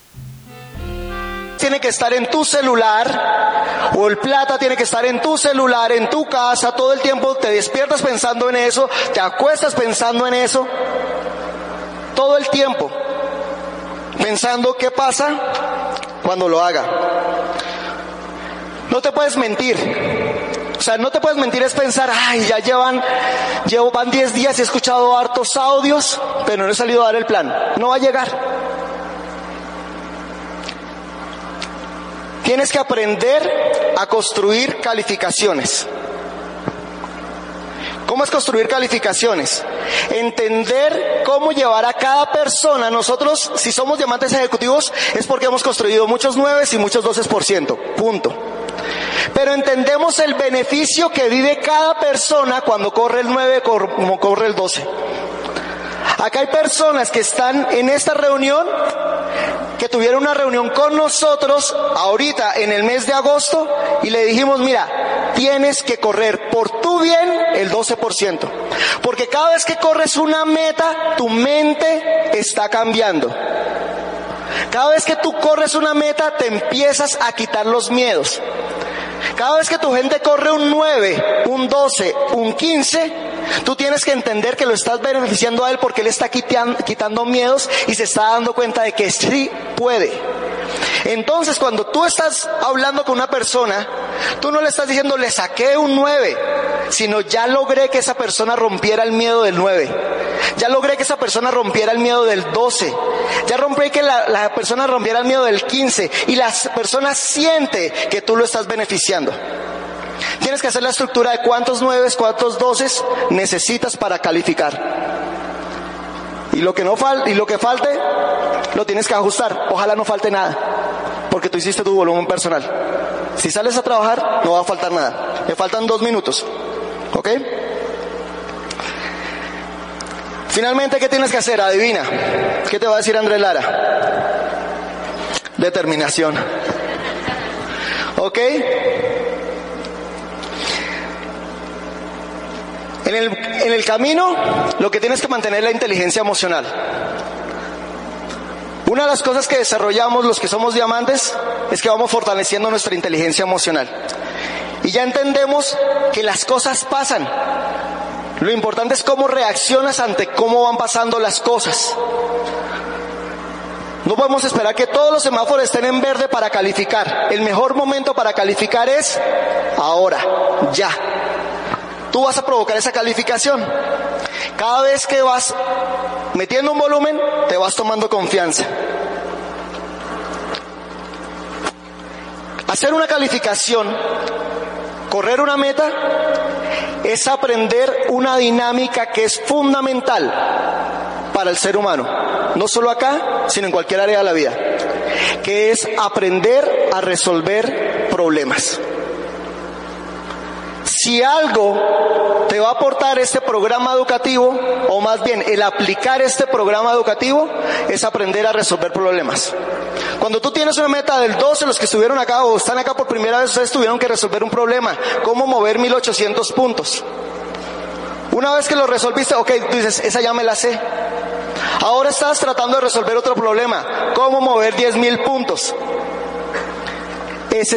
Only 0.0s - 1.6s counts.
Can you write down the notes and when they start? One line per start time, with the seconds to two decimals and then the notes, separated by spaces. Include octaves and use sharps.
0.14 C3 A3
0.45 B3 A4
0.75 D#1 G3 C#4 F4 C5
1.10 G4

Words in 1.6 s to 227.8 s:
tiene que estar en tu celular, o el plata tiene que estar en tu celular, en tu casa, todo el tiempo te despiertas pensando en eso, te acuestas pensando en eso, todo el tiempo, pensando qué pasa cuando lo haga. No te puedes mentir. O sea, no te puedes mentir es pensar, ay, ya llevan, llevo, van 10 días y he escuchado hartos audios, pero no he salido a dar el plan. No va a llegar. Tienes que aprender a construir calificaciones. ¿Cómo es construir calificaciones? Entender cómo llevar a cada persona. Nosotros, si somos diamantes ejecutivos, es porque hemos construido muchos 9 y muchos 12%. Punto. Pero entendemos el beneficio que vive cada persona cuando corre el 9 como corre el 12. Acá hay personas que están en esta reunión, que tuvieron una reunión con nosotros ahorita en el mes de agosto y le dijimos, mira, tienes que correr por tu bien el 12%. Porque cada vez que corres una meta, tu mente está cambiando. Cada vez que tú corres una meta, te empiezas a quitar los miedos. Cada vez que tu gente corre un 9, un 12, un 15, tú tienes que entender que lo estás beneficiando a él porque él está quitando, miedos y se está dando cuenta de que sí puede. Entonces, cuando tú estás hablando con una persona, tú no le estás diciendo, le saqué un 9, sino ya logré que esa persona rompiera el miedo del 9. Ya logré que esa persona rompiera el miedo del 12. Ya rompí que la, persona rompiera el miedo del 15. Y la persona siente que tú lo estás beneficiando. Tienes que hacer la estructura de cuántos 9, cuántos 12 necesitas para calificar. Y lo que no fal y lo que falte, lo tienes que ajustar. Ojalá no falte nada, porque tú hiciste tu volumen personal. Si sales a trabajar, no va a faltar nada. Me faltan dos minutos. ¿Ok? Finalmente, ¿qué tienes que hacer? Adivina. ¿Qué te va a decir Andrés Lara? Determinación. ¿Ok? En el, en el camino, lo que tienes que mantener es la inteligencia emocional. Una de las cosas que desarrollamos los que somos diamantes es que vamos fortaleciendo nuestra inteligencia emocional. Y ya entendemos que las cosas pasan. Lo importante es cómo reaccionas ante cómo van pasando las cosas. No podemos esperar que todos los semáforos estén en verde para calificar. El mejor momento para calificar es ahora, ya tú vas a provocar esa calificación. Cada vez que vas metiendo un volumen, te vas tomando confianza. Hacer una calificación, correr una meta, es aprender una dinámica que es fundamental para el ser humano, no solo acá, sino en cualquier área de la vida, que es aprender a resolver problemas. Si algo te va a aportar este programa educativo, o más bien el aplicar este programa educativo, es aprender a resolver problemas. Cuando tú tienes una meta del 12, los que estuvieron acá o están acá por primera vez, ustedes tuvieron que resolver un problema. ¿Cómo mover 1800 puntos? Una vez que lo resolviste, ok, tú dices, esa ya me la sé. Ahora estás tratando de resolver otro problema. ¿Cómo mover 10.000 puntos? Ese